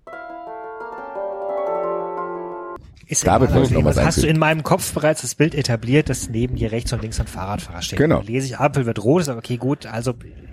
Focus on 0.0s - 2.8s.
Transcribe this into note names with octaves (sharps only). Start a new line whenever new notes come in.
E5
E4 F5
E4
A3
A3
A#3 F5
A5
C#4 G5
G3
G3
F5
C#4 E5
C#5
F3 A4
G4
F3 F4
F3
F3 F4
E4
F3